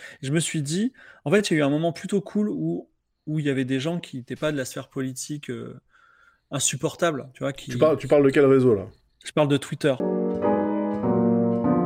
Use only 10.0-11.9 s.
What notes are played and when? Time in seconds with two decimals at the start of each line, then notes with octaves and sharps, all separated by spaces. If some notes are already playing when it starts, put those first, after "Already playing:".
Already playing: F#3 A#3 D4 G#4
10.42 G#3 D#4 G#4 B4 D5
11.03 A#2 F#3 A#3
11.64 D3 F3 B3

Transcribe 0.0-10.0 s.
je me suis dit, en fait il y a eu un moment plutôt cool où où il y avait des gens qui n'étaient pas de la sphère politique euh, insupportable, tu vois. Tu parles, tu parles de quel réseau là? Je parle de Twitter.